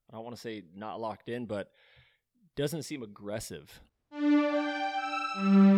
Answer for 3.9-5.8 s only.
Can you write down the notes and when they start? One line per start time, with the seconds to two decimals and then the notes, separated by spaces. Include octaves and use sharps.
4.10 D4
4.47 G5
4.95 E6
5.33 G3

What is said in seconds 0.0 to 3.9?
I don't want to say not locked in, but doesn't seem aggressive.